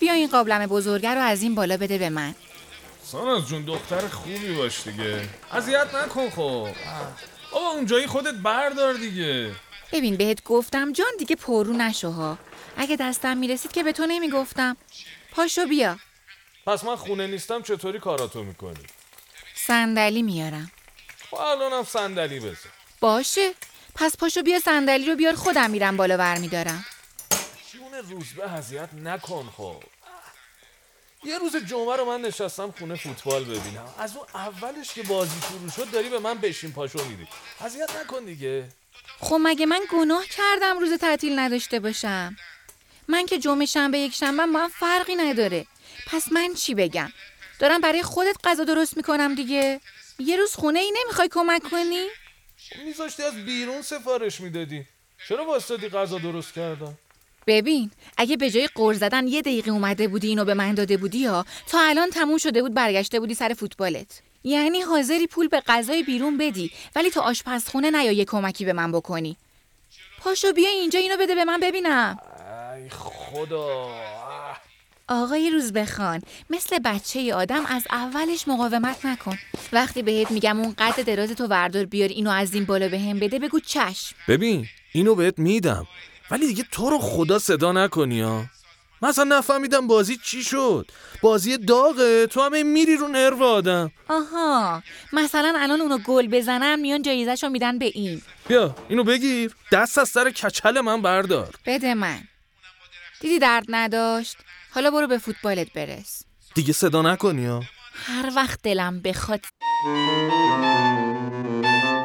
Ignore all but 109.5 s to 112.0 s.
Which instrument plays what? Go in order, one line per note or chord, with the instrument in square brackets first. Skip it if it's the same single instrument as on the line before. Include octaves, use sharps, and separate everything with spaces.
[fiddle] A#5
[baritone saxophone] D3
[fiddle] B5
[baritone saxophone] D#3
[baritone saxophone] E3 [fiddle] A#5
[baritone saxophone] B2
C3
[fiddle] A5
[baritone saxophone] B2
A#2
B2
B2
B2
A#2
[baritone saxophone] B2 [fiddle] A5
[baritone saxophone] C3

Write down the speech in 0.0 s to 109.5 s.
بیا این قابلم بزرگه رو از این بالا بده به من. ساناز جون دختر خوبی باش دیگه. اذیت نکن خب. بابا اونجایی خودت بردار دیگه. ببین بهت گفتم جان دیگه پرو نشو ها. اگه دستم می‌رسید که به تو نمی‌گفتم. پاشو بیا. پس من خونه نیستم چطوری کاراتو می‌کنی؟ صندلی میارم. خب الانم صندلی بذار باشه. پس پاشو بیا صندلی رو بیار خودم میرم بالا ور میدارم جون روزبه اذیت نکن خب. یه روز جمعه رو من نشستم خونه فوتبال ببینم. از اون اولش که بازی شروع شد داری به من بشین پاشو میدی اذیت نکن دیگه. خب مگه من گناه کردم روز تعطیل نداشته باشم؟ من که جمعه شنبه یک شنبه هم فرقی نداره. پس من چی بگم؟ دارم برای خودت غذا درست می‌کنم دیگه. یه روز خونه ای نمی‌خوای کمک کنی؟ میذاشتی از بیرون سفارش می‌دادی. چرا واسطی غذا درست کردم؟ ببین اگه به جای قرض زدن یه دقیقه اومده بودی اینو به من داده بودی ها تا الان تموم شده بود برگشته بودی سر فوتبالت. یعنی حاضری پول به غذای بیرون بدی ولی تو آشپزخونه نیا یه کمکی به من بکنی. پاشو بیا اینجا اینو بده به من ببینم. ای خدا. آقای روز بخوان مثل بچه آدم از اولش مقاومت نکن. وقتی بهت میگم اون قد دراز تو وردار بیار اینو از این بالا به هم بده بگو چشم. ببین اینو بهت میدم. ولی دیگه تو رو خدا صدا نکنی ها مثلا نفهمیدم بازی چی شد. بازی داغه تو همه میری رو نرو آدم. آها مثلا الان اونو گل بزنن میان جایزشو میدن به این. بیا اینو بگیر. دست از سر کچل من بردار. بده من. دیدی درد نداشت؟ حالا برو به فوتبالت برس. دیگه صدا نکنی ها. هر وقت دلم بخواد